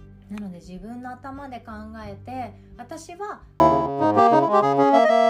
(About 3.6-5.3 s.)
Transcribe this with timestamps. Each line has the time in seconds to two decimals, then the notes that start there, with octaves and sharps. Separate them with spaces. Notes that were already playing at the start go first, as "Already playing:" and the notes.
Already playing: D#2 E4
3.69 C#3
3.85 C#3
4.00 G#2 D#4
4.15 A#3 G4
4.31 C#3 D#4
4.41 E4
4.47 G#3
4.52 G4
4.62 C#3 G#4
4.78 C#4 G#4
4.93 A#3 E5
5.04 D#5
5.08 A#3 E5